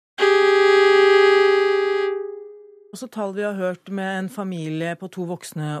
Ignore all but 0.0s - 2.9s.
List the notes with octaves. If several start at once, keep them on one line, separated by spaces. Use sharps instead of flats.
G4 G#4